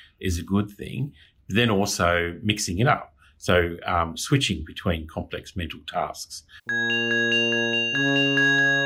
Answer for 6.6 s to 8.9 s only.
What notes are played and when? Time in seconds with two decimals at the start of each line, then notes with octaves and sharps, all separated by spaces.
6.69 A#2 G#6
6.90 F7
7.11 G#6
7.32 F7
7.52 G#6
7.73 F7
7.94 C#3 G#6
8.16 F7
8.37 G#6
8.58 G#6